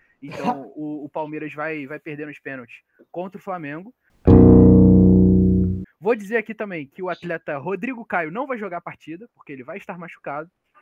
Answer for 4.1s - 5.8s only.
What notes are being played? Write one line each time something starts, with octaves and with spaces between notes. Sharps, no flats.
B1 F#2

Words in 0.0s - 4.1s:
Então o, o Palmeiras vai, vai perder nos pênaltis contra o Flamengo.